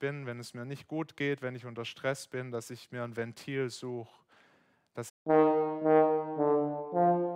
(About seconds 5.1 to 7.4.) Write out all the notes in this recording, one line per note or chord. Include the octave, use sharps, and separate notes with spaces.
D#3
D#3
D3
F3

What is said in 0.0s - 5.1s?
bin, wenn es mir nicht gut geht, wenn ich unter Stress bin, dass ich mir ein Ventil suche, dass